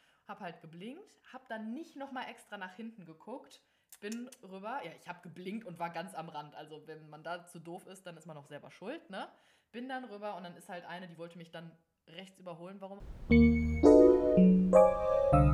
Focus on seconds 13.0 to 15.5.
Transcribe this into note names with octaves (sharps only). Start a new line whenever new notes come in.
D#2 A#3 C#7
D4 F4 F#4 A4 B4 D#5
F#3
C5 C#5 D#5 G#5 D6
C2 D3 F5 D#6 E6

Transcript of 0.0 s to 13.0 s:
Habe halt geblinkt, habe dann nicht nochmal extra nach hinten geguckt. Bin rüber, ja, ich habe geblinkt und war ganz am Rand. Also, wenn man da zu doof ist, dann ist man auch selber schuld, ne? Bin dann rüber und dann ist halt eine, die wollte mich dann rechts überholen, warum